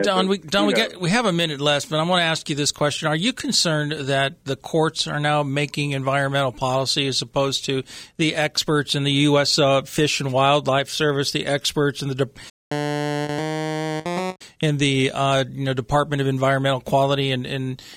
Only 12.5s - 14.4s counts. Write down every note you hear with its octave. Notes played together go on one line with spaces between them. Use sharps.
D3
D3
D#3
F3
F#3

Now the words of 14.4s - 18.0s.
in the uh, you know Department of Environmental Quality, and and,